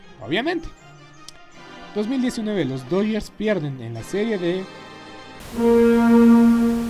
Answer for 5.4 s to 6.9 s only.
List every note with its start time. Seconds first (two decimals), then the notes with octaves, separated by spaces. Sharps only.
5.57 A#3